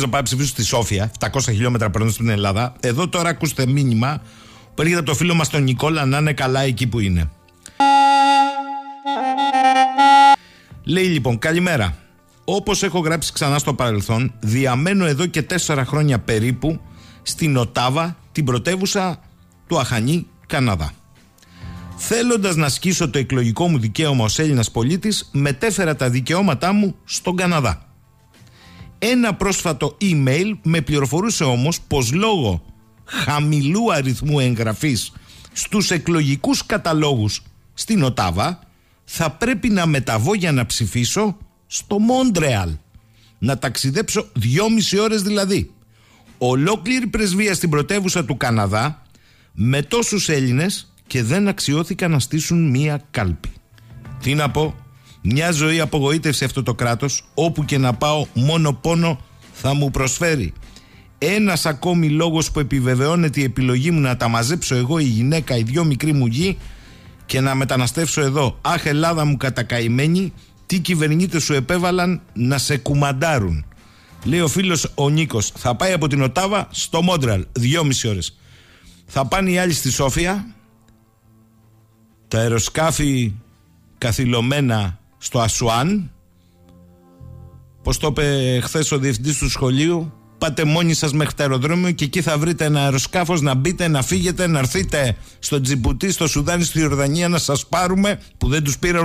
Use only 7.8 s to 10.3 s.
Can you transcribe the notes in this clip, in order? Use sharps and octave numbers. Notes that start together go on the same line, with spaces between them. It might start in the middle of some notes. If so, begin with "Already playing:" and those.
Already playing: C#4
C#4
A3
C4
C#4
C4
C4
C4
C#4